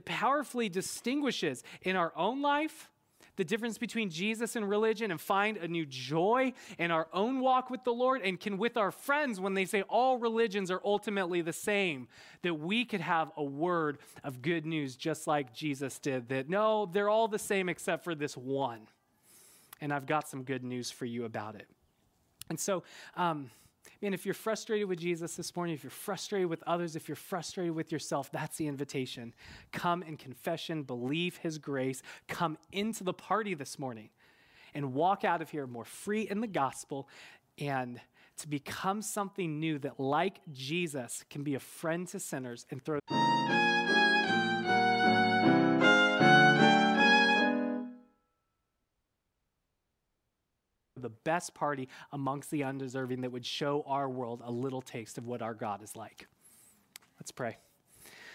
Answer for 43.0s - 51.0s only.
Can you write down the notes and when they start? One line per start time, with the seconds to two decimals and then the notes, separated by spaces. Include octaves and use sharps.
43.10 C#3 E3 A3 C4 D#4 A#5
43.49 F3 A#3 C#4 G#5
43.87 F#3 A3 C#4 E4 G4 G#5
44.26 A#2 F3 A3 G5
44.64 A#2 G3 A#3 F#5
45.03 A2 F#3 A#3 C#4
45.42 C3 E3 G3 C4 E4
45.81 G#3 C4 D#4 G#4 C5 F5
46.19 D3 F3 A3 C#4 F#5
46.58 F#3 A3 D4 F#4 A4 G5
46.96 G3 A#3 C#4 G#5
47.35 G#3 B3 D4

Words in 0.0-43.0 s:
powerfully distinguishes in our own life the difference between Jesus and religion and find a new joy in our own walk with the Lord and can with our friends when they say all religions are ultimately the same, that we could have a word of good news just like Jesus did that no, they're all the same except for this one. And I've got some good news for you about it. And so, um, Man, if you're frustrated with Jesus this morning, if you're frustrated with others, if you're frustrated with yourself, that's the invitation. Come in confession, believe his grace, come into the party this morning, and walk out of here more free in the gospel and to become something new that, like Jesus, can be a friend to sinners and throw